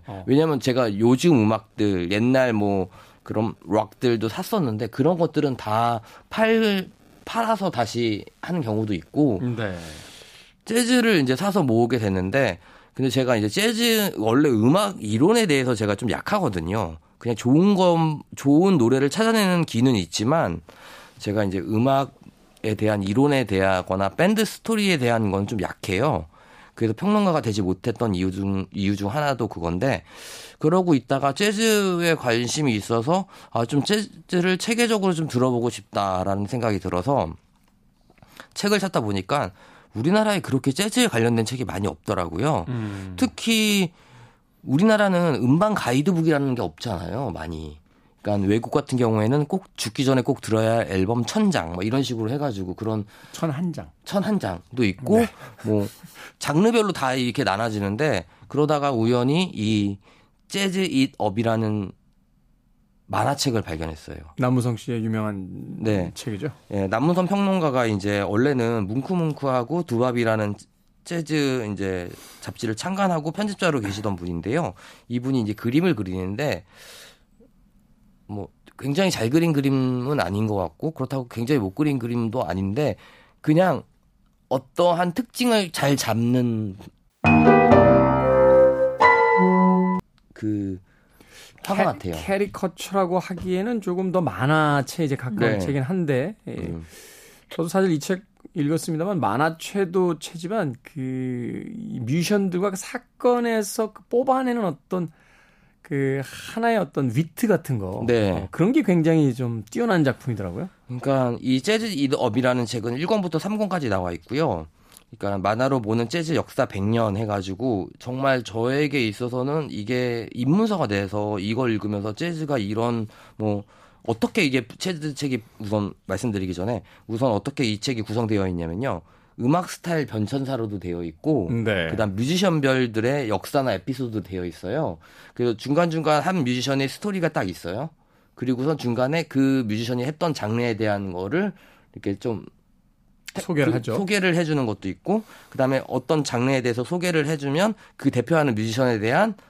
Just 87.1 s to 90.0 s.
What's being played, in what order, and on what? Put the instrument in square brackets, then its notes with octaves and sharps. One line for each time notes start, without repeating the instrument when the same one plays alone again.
[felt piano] D#2 D#7 [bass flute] A#3
[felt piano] B3 G4
C2 D5
[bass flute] C5
[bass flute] A#4 [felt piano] A5 B5 B6
[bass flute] F#3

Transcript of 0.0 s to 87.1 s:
어. 왜냐하면 제가 요즘 음악들 옛날 뭐 그런 락들도 샀었는데 그런 것들은 다 팔 팔아서 다시 하는 경우도 있고 네. 재즈를 이제 사서 모으게 됐는데 근데 제가 이제 재즈 원래 음악 이론에 대해서 제가 좀 약하거든요. 그냥 좋은 거 좋은 노래를 찾아내는 기는 있지만 제가 이제 음악에 대한 이론에 대하거나 밴드 스토리에 대한 건 좀 약해요. 그래서 평론가가 되지 못했던 이유 중 이유 중 하나도 그건데 그러고 있다가 재즈에 관심이 있어서 아 좀 재즈를 체계적으로 좀 들어보고 싶다라는 생각이 들어서 책을 찾다 보니까 우리나라에 그렇게 재즈에 관련된 책이 많이 없더라고요. 음. 특히 우리나라는 음반 가이드북이라는 게 없잖아요, 많이. 그러니까 외국 같은 경우에는 꼭 죽기 전에 꼭 들어야 할 앨범 천장 뭐 이런 식으로 해가지고 그런 천 한 장, 천 한 장도 있고 네. 뭐 장르별로 다 이렇게 나눠지는데 그러다가 우연히 이 재즈 잇 업이라는 만화책을 발견했어요. 남무성 씨의 유명한 네. 책이죠. 예, 네, 남무성 평론가가 이제 원래는 뭉크뭉크하고 두밥이라는 재즈 이제 잡지를 창간하고 편집자로 계시던 분인데요. 이분이 이제 그림을 그리는데 뭐 굉장히 잘 그린 그림은 아닌 것 같고 그렇다고 굉장히 못 그린 그림도 아닌데 그냥 어떠한 특징을 잘 잡는